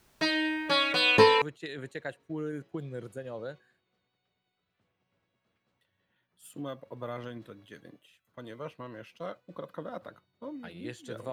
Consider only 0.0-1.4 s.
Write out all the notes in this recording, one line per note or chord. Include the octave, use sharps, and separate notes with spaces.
D#4
C#4
B3
C4 A4 B4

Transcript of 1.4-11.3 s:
wycie, wyciekać pły- płyn rdzeniowy. Suma obrażeń to 9, ponieważ mam jeszcze ukradkowy atak. No, A jeszcze działa. dwa